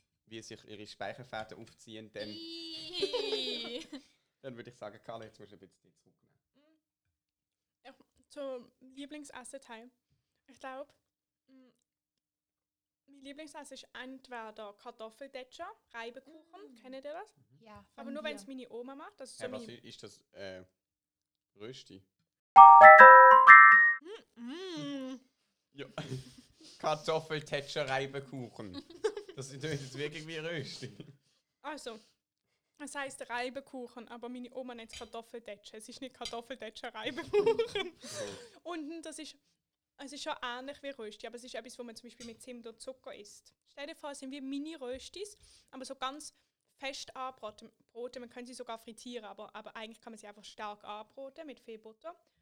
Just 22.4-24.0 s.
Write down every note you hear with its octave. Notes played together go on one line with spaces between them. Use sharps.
G5 A#5 D6
D#5 G5 E6 A6 B6
C5 B5 E6 G6 G#6 A#6
C6
D6 E6 G6 A6 A#6 C7
A#6